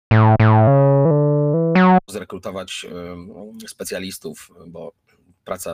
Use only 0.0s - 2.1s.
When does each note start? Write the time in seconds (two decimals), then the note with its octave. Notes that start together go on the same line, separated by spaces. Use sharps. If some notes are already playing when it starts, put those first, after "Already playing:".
0.11 A2
0.40 A2
0.67 C#3
1.05 E3
1.11 D3
1.54 E3
1.75 F#3